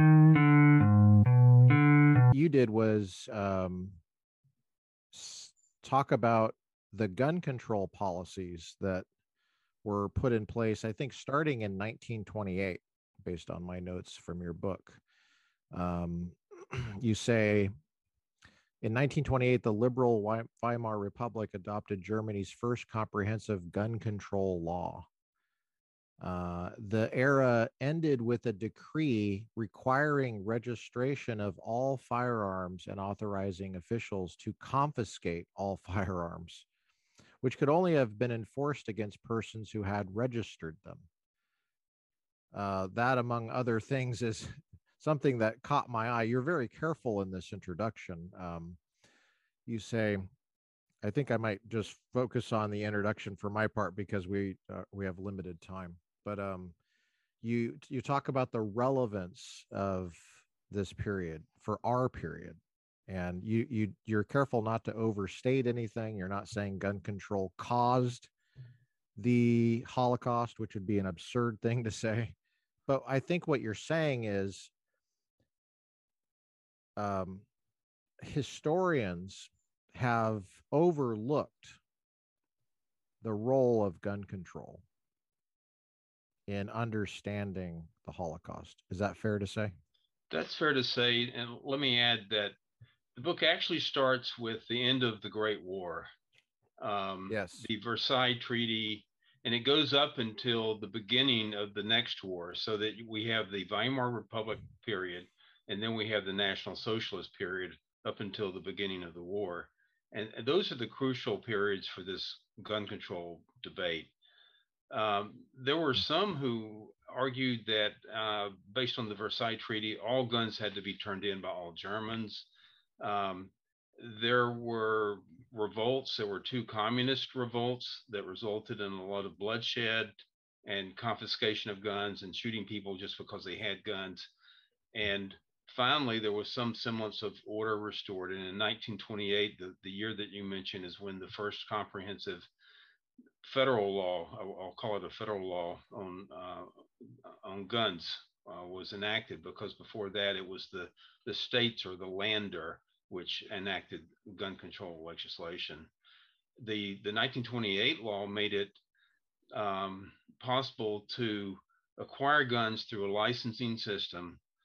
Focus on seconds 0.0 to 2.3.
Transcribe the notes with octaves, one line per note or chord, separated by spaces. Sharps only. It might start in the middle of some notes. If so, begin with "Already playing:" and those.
Already playing: D#3
D3
G#2
B2
D3
B2